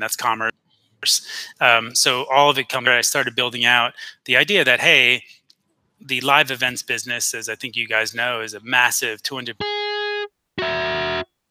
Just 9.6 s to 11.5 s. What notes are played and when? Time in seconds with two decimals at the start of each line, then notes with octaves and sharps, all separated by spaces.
9.61 G#4
10.59 F#4 E5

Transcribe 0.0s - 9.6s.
That's commerce. Um, so all of it comes. I started building out the idea that hey, the live events business, as I think you guys know, is a massive two hundred